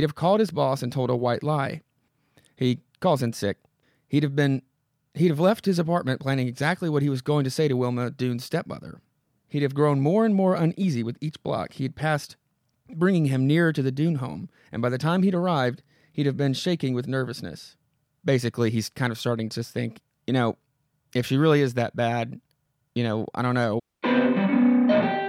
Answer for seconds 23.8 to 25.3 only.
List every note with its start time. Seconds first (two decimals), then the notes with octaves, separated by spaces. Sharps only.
24.04 B3 C4 F4 G4 B4 C5
24.36 F#3 G3 F#4
24.49 B3 C#4
24.89 E2 A#2 F#3 G#3 A3 D#5
25.02 G4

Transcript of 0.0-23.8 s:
have called his boss and told a white lie. He calls in sick. He'd have been he'd have left his apartment planning exactly what he was going to say to Wilma Dune's stepmother. He'd have grown more and more uneasy with each block he had passed, bringing him nearer to the Dune home, and by the time he'd arrived, he'd have been shaking with nervousness. Basically, he's kind of starting to think, you know, if she really is that bad, you know, I don't know,